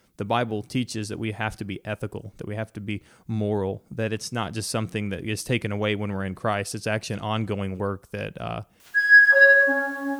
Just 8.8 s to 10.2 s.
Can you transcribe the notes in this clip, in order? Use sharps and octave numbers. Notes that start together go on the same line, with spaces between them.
G#6
C#5
C#4